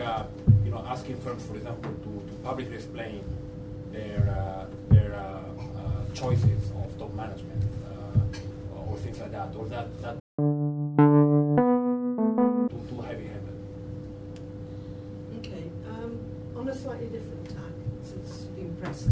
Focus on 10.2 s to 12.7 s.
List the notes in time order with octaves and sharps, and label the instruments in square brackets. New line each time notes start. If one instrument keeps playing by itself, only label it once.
[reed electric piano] D3
D3
B3
A3
B3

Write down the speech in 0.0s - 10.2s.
uh, you know asking firms, for example, to, to publicly explain their uh, their uh, uh choices of top management uh, or things like that, or that that